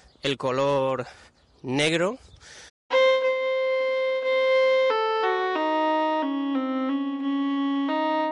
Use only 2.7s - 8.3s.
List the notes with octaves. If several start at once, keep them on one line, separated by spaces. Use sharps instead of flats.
C5
C5
C5
A4
F#4
D#4
C#4
C4
C#4
C#4
D#4